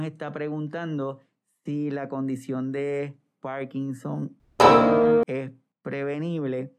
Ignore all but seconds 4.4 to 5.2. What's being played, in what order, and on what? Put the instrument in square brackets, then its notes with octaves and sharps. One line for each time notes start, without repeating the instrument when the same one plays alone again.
[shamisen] D3 C4 E4 [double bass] D#3 A#3